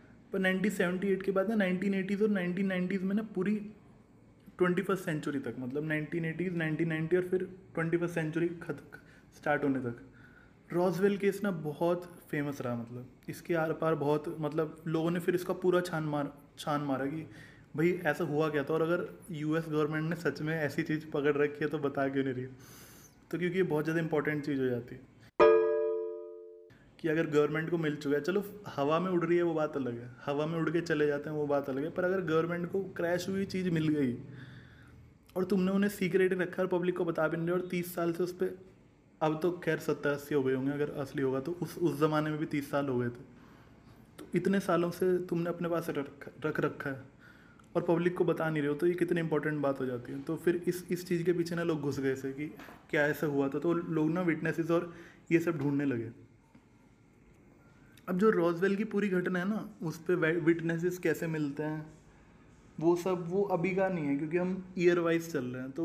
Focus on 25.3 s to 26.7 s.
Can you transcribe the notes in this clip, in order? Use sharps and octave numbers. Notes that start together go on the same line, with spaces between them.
F4 A4 D5 B5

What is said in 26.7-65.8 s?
कि अगर गवर्नमेंट को मिल चुका है, चलो हवा में उड़ रही है वो बात अलग है, हवा में उड़ के चले जाते हैं वो बात अलग है, पर अगर गवर्नमेंट को क्रैश हुई चीज़ मिल गई और तुमने उन्हें सीक्रेट रखा और पब्लिक को बता भी नहीं और तीस साल से उस पर अब तो खैर सत्तर अस्सी हो गए होंगे अगर असली होगा तो उस उस ज़माने में भी तीस साल हो गए थे। तो इतने सालों से तुमने अपने पास रख रख रखा है। और पब्लिक को बता नहीं रहे हो तो ये कितनी इंपॉर्टेंट बात हो जाती है। तो फिर इस इस चीज़ के पीछे ना लोग घुस गए थे कि क्या ऐसा हुआ था। तो लोग ना विटनेसेस और ये सब ढूँढने लगे। अब जो रोजवेल की पूरी घटना है ना, उस पर विटनेसेस कैसे मिलते हैं, वो सब, वो अभी का नहीं है, क्योंकि हम ईयर वाइज चल रहे हैं। तो